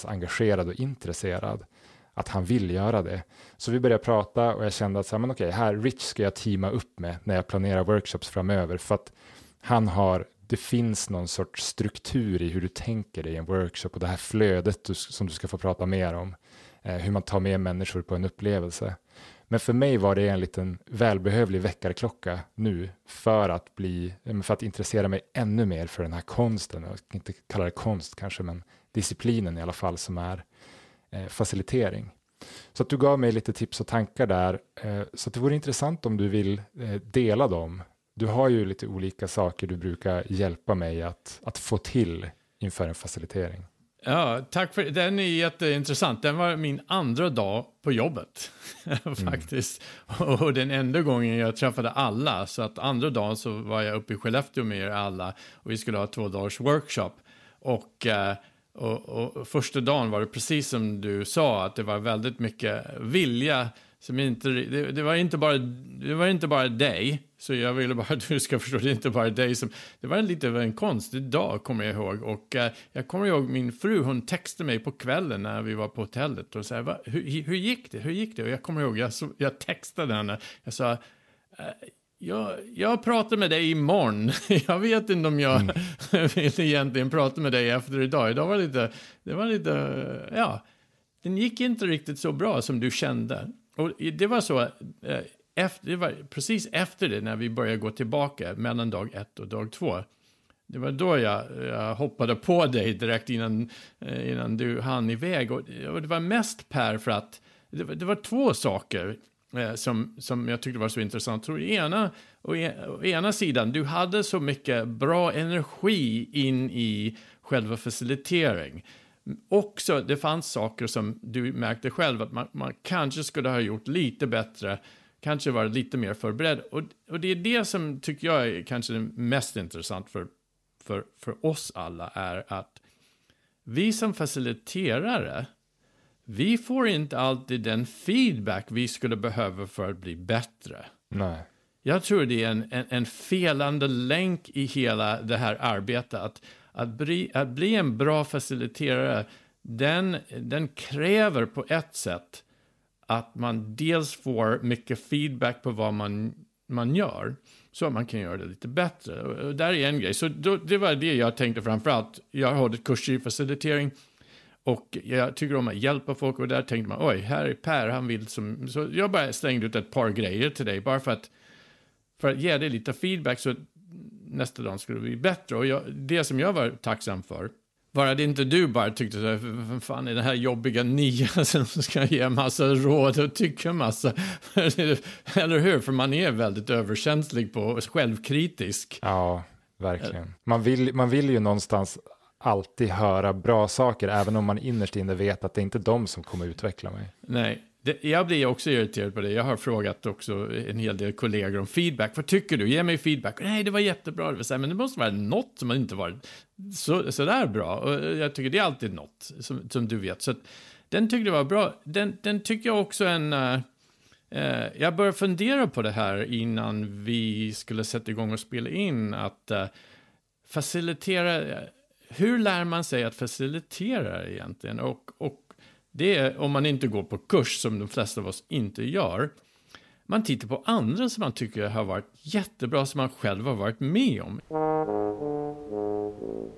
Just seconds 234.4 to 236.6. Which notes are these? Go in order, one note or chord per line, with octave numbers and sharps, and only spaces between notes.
D#3
G#2
D3
G#2
A1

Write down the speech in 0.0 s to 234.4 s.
engagerad och intresserad att han vill göra det. Så vi började prata och jag kände att så här, men okej, här Rich ska jag teama upp med när jag planerar workshops framöver, för att han har, det finns någon sorts struktur i hur du tänker dig en workshop och det här flödet du, som du ska få prata mer om, eh, hur man tar med människor på en upplevelse. Men för mig var det en liten välbehövlig väckarklocka nu för att, bli, eh, för att intressera mig ännu mer för den här konsten. Jag ska inte kalla det konst kanske, men disciplinen i alla fall som är eh, facilitering. Så att du gav mig lite tips och tankar där. Eh, så det vore intressant om du vill eh, dela dem. Du har ju lite olika saker du brukar hjälpa mig att, att få till inför en facilitering. Ja, tack för Den är jätteintressant. Den var min andra dag på jobbet. faktiskt. Mm. Och den enda gången jag träffade alla. Så att andra dagen så var jag uppe i Skellefteå med er alla. Och vi skulle ha två dagars workshop. Och, eh, och, och första dagen var det precis som du sa. Att det var väldigt mycket vilja som inte, det, det, var inte bara, det var inte bara dig, så jag ville bara att du ska förstå, det är inte bara dig som... Det var lite av en konstig dag, kommer jag ihåg. Och uh, jag kommer ihåg min fru, hon textade mig på kvällen när vi var på hotellet och sa, hur, hur gick det? Hur gick det? Och jag kommer ihåg, jag, så, jag textade henne, jag sa, uh, jag, jag pratar med dig imorgon. jag vet inte om jag mm. vill egentligen prata med dig efter idag. Idag var lite, det var lite, ja, den gick inte riktigt så bra som du kände. Och det var så, eh, efter, det var precis efter det när vi började gå tillbaka mellan dag ett och dag två. Det var då jag, jag hoppade på dig direkt innan, eh, innan du hann iväg. Och, och det var mest Per för att det var, det var två saker eh, som, som jag tyckte var så intressant. Så ena, å, e, å ena sidan, du hade så mycket bra energi in i själva facilitering också, det fanns saker som du märkte själv att man, man kanske skulle ha gjort lite bättre, kanske varit lite mer förberedd. Och, och det är det som tycker jag är kanske det mest intressant för, för, för oss alla, är att vi som faciliterare, vi får inte alltid den feedback vi skulle behöva för att bli bättre. Nej. Jag tror det är en, en, en felande länk i hela det här arbetet. Att, att, bli, att bli en bra faciliterare, den, den kräver på ett sätt att man dels får mycket feedback på vad man, man gör, så att man kan göra det lite bättre. Och där är en grej. Så då, det var det jag tänkte framför allt. Jag har hållit kurser i facilitering. Och jag tycker om att hjälpa folk och där tänkte man, oj, här är Per, han vill som... Så jag bara slängde ut ett par grejer till dig, bara för att, för att ge dig lite feedback så att nästa dag skulle bli bättre. Och jag, det som jag var tacksam för var att inte du bara tyckte så här, vem fan är det här jobbiga nia som ska ge massa råd och tycka massa. Eller hur? För man är väldigt överkänslig på självkritisk. Ja, verkligen. Man vill, man vill ju någonstans alltid höra bra saker, även om man innerst inne vet att det är inte de som kommer utveckla mig. Nej, det, jag blir också irriterad på det. Jag har frågat också en hel del kollegor om feedback. Vad tycker du? Ge mig feedback. Nej, det var jättebra. Det var men det måste vara något som inte varit så, sådär bra. Och jag tycker det är alltid något, som, som du vet. Så att, den tyckte jag var bra. Den, den tycker jag också en... Uh, uh, jag började fundera på det här innan vi skulle sätta igång och spela in. Att uh, facilitera... Hur lär man sig att facilitera egentligen? Och, och det är om man inte går på kurs, som de flesta av oss inte gör. Man tittar på andra som man tycker har varit jättebra, som man själv har varit med om.